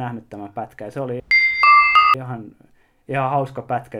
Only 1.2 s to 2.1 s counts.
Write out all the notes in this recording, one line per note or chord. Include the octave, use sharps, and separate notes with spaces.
C7
D6
D#6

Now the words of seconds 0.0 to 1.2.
nähnyt tämän pätkän se oli